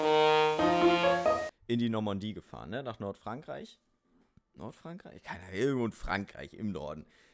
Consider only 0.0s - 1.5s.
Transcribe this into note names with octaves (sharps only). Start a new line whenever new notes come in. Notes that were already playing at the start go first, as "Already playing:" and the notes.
Already playing: D#3
F3 D#4
F4
C#5
D#5